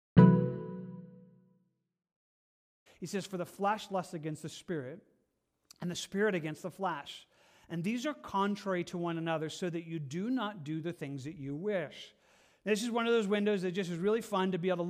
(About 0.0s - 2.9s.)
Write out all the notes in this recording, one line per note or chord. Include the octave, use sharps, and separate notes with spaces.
C3 E3 F#3 A3 B4